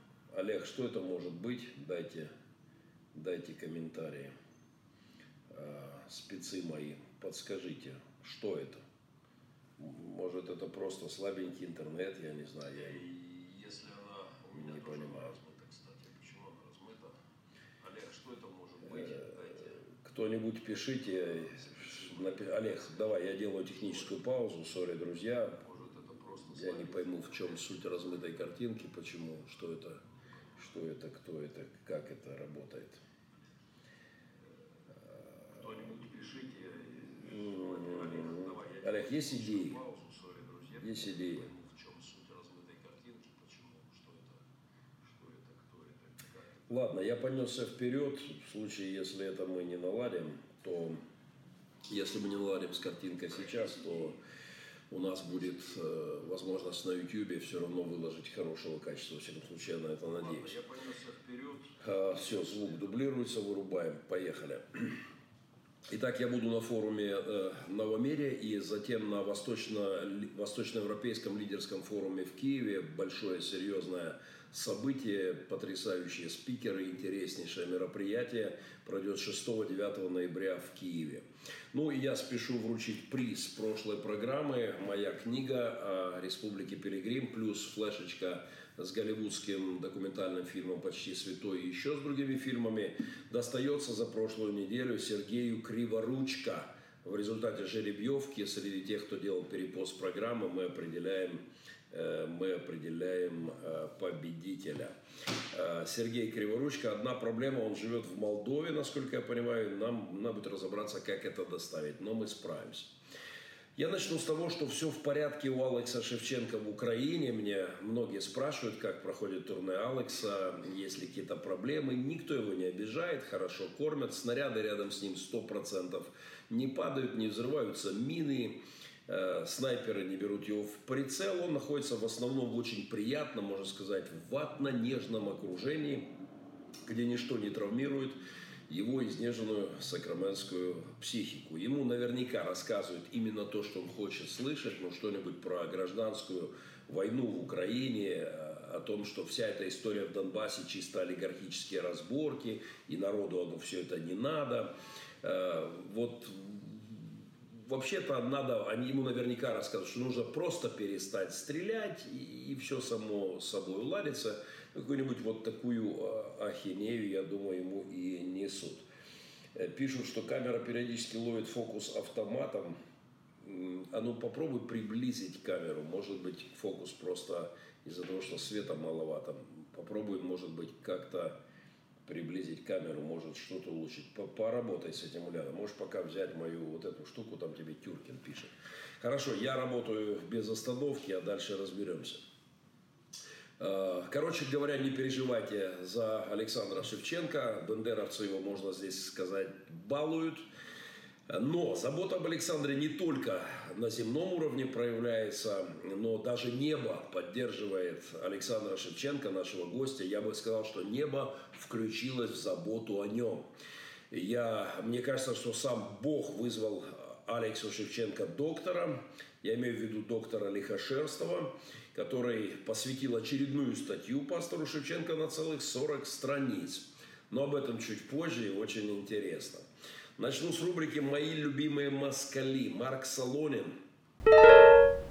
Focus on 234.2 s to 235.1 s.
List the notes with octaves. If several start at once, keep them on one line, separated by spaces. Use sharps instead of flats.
A4
D#5
A5
A#4
C#5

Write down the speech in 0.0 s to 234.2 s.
Олег, что это может быть? Дайте, дайте комментарии. Э, спецы мои, подскажите, что это? Может, это просто слабенький интернет, я не знаю. Я Если она у меня не понимаю. размыта, кстати, почему она размыта? Олег, что это может быть? Э, Дайте. Кто-нибудь пишите. Олег, давай, я делаю техническую паузу. Сори, друзья. Может, это просто Я не пойму, в чем суть размытой картинки, почему, что это, что это, кто это, как это работает. Кто-нибудь пишите Олег, есть идеи? Есть идеи. Ладно, я понесся вперед. В случае, если это мы не наладим, то если мы не наладим с картинкой сейчас, то у нас будет э, возможность на YouTube все равно выложить хорошего качества. Во всяком случае, я на это надеюсь. Ладно, я понесся вперед. А, все, звук дублируется, вырубаем. Поехали. Итак, я буду на форуме э, Новомерия и затем на восточно, восточноевропейском лидерском форуме в Киеве. Большое серьезное событие, потрясающие спикеры, интереснейшее мероприятие пройдет 6-9 ноября в Киеве. Ну и я спешу вручить приз прошлой программы. Моя книга о Республике Пилигрим плюс флешечка с голливудским документальным фильмом «Почти святой» и еще с другими фильмами достается за прошлую неделю Сергею Криворучко. В результате жеребьевки среди тех, кто делал перепост программы, мы определяем Э, мы определяем э, победителя. Э, Сергей Криворучка. Одна проблема, он живет в Молдове, насколько я понимаю. Нам надо будет разобраться, как это доставить, но мы справимся. Я начну с того, что все в порядке у Алекса Шевченко в Украине. Мне многие спрашивают, как проходит турне Алекса, есть ли какие-то проблемы. Никто его не обижает, хорошо кормят. Снаряды рядом с ним 100% не падают, не взрываются мины. Э, снайперы не берут его в прицел, он находится в основном в очень приятном, можно сказать, ватно-нежном окружении, где ничто не травмирует его изнеженную сакраменскую психику. Ему наверняка рассказывают именно то, что он хочет слышать, ну что-нибудь про гражданскую войну в Украине, э, о том, что вся эта история в Донбассе чисто олигархические разборки, и народу оно все это не надо. Э, вот вообще-то надо, они ему наверняка расскажут, что нужно просто перестать стрелять, и, и все само собой уладится. Какую-нибудь вот такую а, ахинею, я думаю, ему и несут. Э, пишут, что камера периодически ловит фокус автоматом. А ну попробуй приблизить камеру. Может быть, фокус просто из-за того, что света маловато. Попробуй, может быть, как-то приблизить камеру, может что-то улучшить. Поработай с этим, Уляна. Можешь пока взять мою вот эту штуку, там тебе Тюркин пишет. Хорошо, я работаю без остановки, а дальше разберемся. А, короче говоря, не переживайте за Александра Шевченко. Бендеровцы его, можно здесь сказать, балуют. Но забота об Александре не только на земном уровне проявляется, но даже небо поддерживает Александра Шевченко, нашего гостя. Я бы сказал, что небо включилось в заботу о нем. Я, мне кажется, что сам Бог вызвал Алексу Шевченко доктором. Я имею в виду доктора Лихошерстова, который посвятил очередную статью пастору Шевченко на целых 40 страниц. Но об этом чуть позже и очень интересно. Начну с рубрики «Мои любимые москали». Марк Солонин